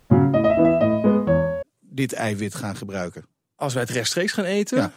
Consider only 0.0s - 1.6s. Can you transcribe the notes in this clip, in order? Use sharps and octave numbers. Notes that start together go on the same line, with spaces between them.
C#3 F#3 C#4
A2 D#5
D#5
E5
E3 B3
E5
A2 D#5
G#3 B3
E2 C#5